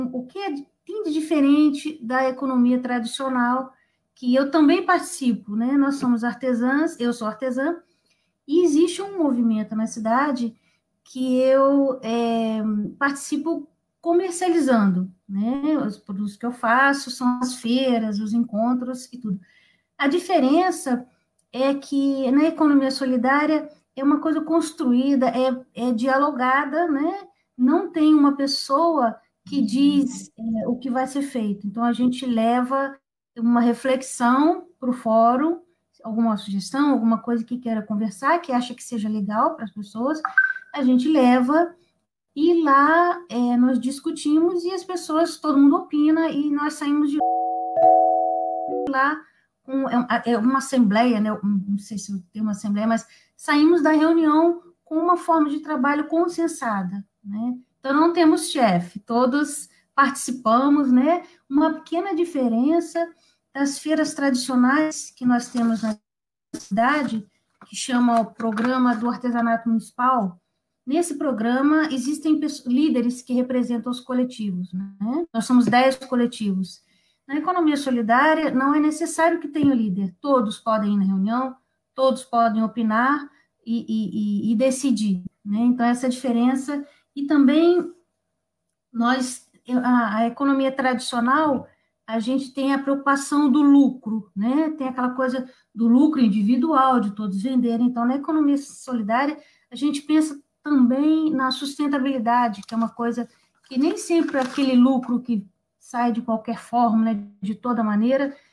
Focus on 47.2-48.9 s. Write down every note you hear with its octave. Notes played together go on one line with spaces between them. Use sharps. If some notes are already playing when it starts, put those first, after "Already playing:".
Already playing: E4 A#4 C#5 F#5
E5
E4 A#4 C#5 F#5
D4 F#4 B4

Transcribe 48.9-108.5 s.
lá é, é uma assembleia, né? Não sei se tem uma assembleia, mas saímos da reunião com uma forma de trabalho consensada, né? Então, não temos chefe, todos participamos, né? Uma pequena diferença das feiras tradicionais que nós temos na cidade, que chama o Programa do Artesanato Municipal. Nesse programa, existem líderes que representam os coletivos, né? Nós somos 10 coletivos. Na economia solidária, não é necessário que tenha líder, todos podem ir na reunião, todos podem opinar e, e, e decidir, né? Então, essa diferença e também nós, a, a, economia tradicional, a gente tem a preocupação do lucro, né? Tem aquela coisa do lucro individual, de todos venderem. Então, na economia solidária, a gente pensa também na sustentabilidade, que é uma coisa que nem sempre aquele lucro que sai de qualquer forma, né, de toda maneira,